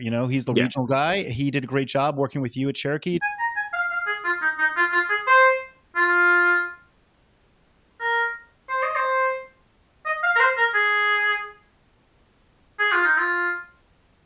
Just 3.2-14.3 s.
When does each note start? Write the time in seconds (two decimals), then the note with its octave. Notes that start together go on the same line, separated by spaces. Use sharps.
3.22 G#5
3.39 A#5
3.56 G#5
3.73 F5
3.91 F5
4.07 G#4
4.25 F4
4.42 D#4
4.59 D#4
4.76 F4
4.93 F4
5.10 G#4
5.27 C5
5.96 F4
8.01 A#4
8.69 C5
8.83 D#5
8.96 C5
10.06 D#5
10.23 F5
10.36 A#4
10.40 C5
10.57 A#4
10.74 G#4
12.79 G#4
12.92 F4
13.05 D#4
13.18 F4